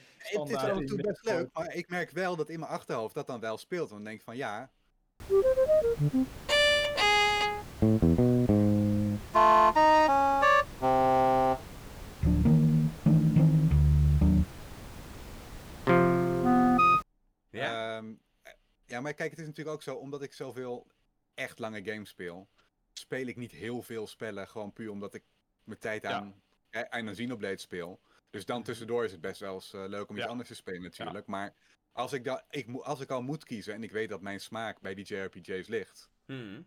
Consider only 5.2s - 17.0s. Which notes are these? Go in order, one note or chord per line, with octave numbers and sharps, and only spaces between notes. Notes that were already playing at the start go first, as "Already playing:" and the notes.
G4
C5
C5
D#5
A#4
D3
C4
D5
G#4
A2
E2
B2
G#2
A3 F4
D#4 A#5
C#4
C#5 D5
C3
D1 F3 D4
D#3 E3 A#3
D#3 E3 A3 D4
D#3 E3 C4
D2
D1 D#2 F#3 D4
C3 F3
B3
D#6